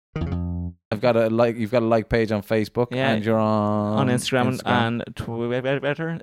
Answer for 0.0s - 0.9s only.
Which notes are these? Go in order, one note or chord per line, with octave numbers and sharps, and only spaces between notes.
D#3
E2
C#3
F2